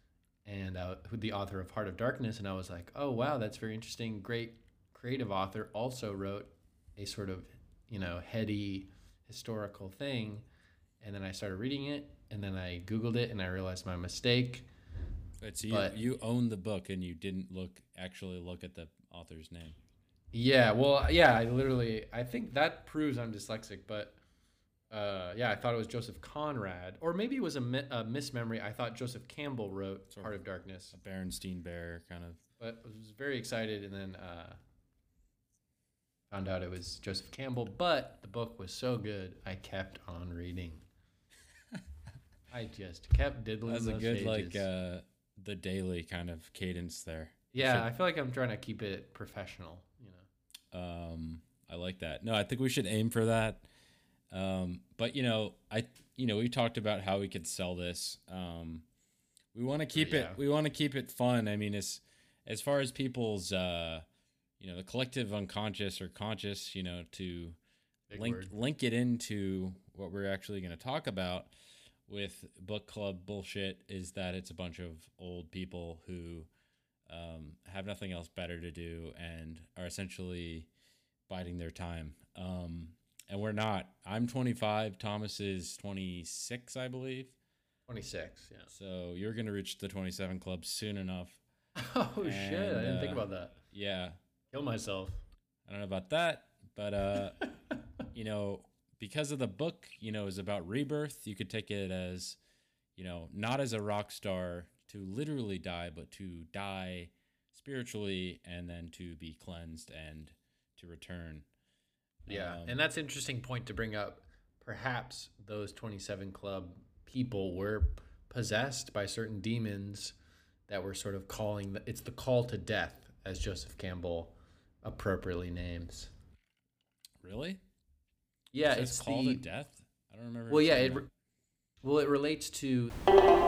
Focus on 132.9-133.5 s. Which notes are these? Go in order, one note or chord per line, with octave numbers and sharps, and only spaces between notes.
G3
G3
F4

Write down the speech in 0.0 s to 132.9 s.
and uh, who the author of Heart of Darkness, and I was like, oh wow, that's very interesting. Great creative author. Also wrote a sort of you know heady historical thing, and then I started reading it, and then I googled it, and I realized my mistake. But so you, But- you own the book and you didn't look actually look at the author's name. Yeah, well, yeah, I literally, I think that proves I'm dyslexic, but uh, yeah, I thought it was Joseph Conrad, or maybe it was a, mi- a mismemory. I thought Joseph Campbell wrote Sort Heart of Darkness, A Berenstein Bear kind of. but I was very excited, and then uh, found out it was Joseph Campbell. But the book was so good, I kept on reading. I just kept diddling That's a good like uh, the daily kind of cadence there. yeah, I feel like I'm trying to keep it professional, you know. Um, I like that. No, I think we should aim for that. Um, but you know, I you know we talked about how we could sell this. Um, we want to keep Yeah. it. We want to keep it fun. I mean, as as far as people's uh, you know the collective unconscious or conscious, you know, to Big link word. link it into what we're actually going to talk about with book club bullshit is that it's a bunch of old people who um, have nothing else better to do and are essentially biding their time. Um, and we're not. I'm 25. Thomas is 26, I believe. 26, yeah. So you're going to reach the 27 club soon enough. Oh shit! I didn't think uh, about that. Yeah. Kill myself. I don't know about that, but uh, you know, because of the book, you know, is about rebirth. You could take it as, you know, not as a rock star to literally die, but to die spiritually and then to be cleansed and to return. Yeah, Um, and that's an interesting point to bring up. Perhaps those 27 club people were possessed by certain demons that were sort of calling the, it's the call to death as Joseph Campbell appropriately names. Really? Yeah, it's called the, to death. I don't remember. Well, yeah, it, re- Well, it relates to